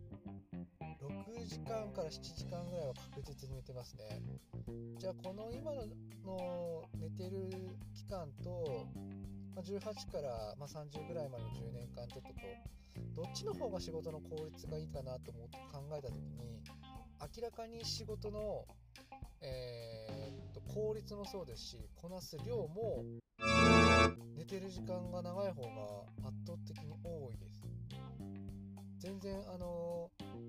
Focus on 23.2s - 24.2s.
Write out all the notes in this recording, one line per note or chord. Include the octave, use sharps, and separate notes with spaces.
E2 A#2 A3 C#5 D6 E6